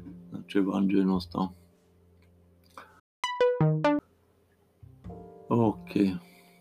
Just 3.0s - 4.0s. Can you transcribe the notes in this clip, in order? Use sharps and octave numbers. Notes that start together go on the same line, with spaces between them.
B5
B4
D#3
D4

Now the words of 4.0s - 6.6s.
Ok.